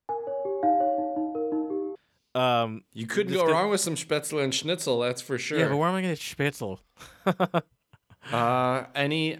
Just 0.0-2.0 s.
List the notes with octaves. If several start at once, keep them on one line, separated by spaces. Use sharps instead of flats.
A#4 G#5
C#5
G4
D#4 F5
C#5
D#4
D#4
A#4
D#4
G4